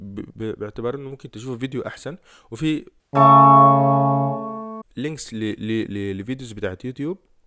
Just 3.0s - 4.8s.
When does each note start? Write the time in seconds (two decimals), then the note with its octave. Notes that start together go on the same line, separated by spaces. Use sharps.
3.15 C#3 A3 C#6